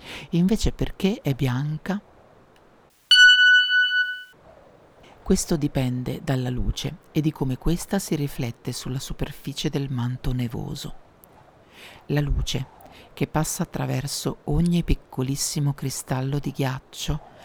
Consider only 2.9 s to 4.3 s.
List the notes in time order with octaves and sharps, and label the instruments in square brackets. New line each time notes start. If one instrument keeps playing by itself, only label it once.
[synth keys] F#6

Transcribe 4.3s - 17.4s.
Questo dipende dalla luce e di come questa si riflette sulla superficie del manto nevoso. La luce, che passa attraverso ogni piccolissimo cristallo di ghiaccio,